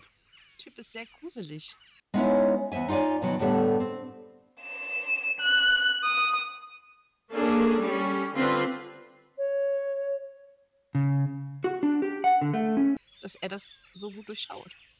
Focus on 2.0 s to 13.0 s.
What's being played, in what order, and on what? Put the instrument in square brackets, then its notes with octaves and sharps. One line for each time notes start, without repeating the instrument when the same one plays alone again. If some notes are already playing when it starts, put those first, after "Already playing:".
[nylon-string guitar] G#3 B3 C#4 D#4 E4 C#5
E2 B3 C5 E5 G#5
D#4 F4 C#5 D5 G#5
B2 D#3 F3 F#3
A2 D3 G3 A3 B3
C4
[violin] E7
F#6
D#6
[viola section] A#3 C#4 D4 G#4 A4
G3 C#4
D3 C4 F4 B4 C6
[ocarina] C#5
[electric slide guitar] C#3
F#4
D4
G4
F#5
D3
A3
C#4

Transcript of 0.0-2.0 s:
Der Typ ist sehr gruselig,